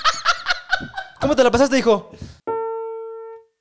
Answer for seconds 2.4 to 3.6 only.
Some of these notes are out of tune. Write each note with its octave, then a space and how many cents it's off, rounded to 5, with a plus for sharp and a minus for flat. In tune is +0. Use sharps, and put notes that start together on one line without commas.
A4 +40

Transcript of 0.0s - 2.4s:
¿Cómo te la pasaste, hijo?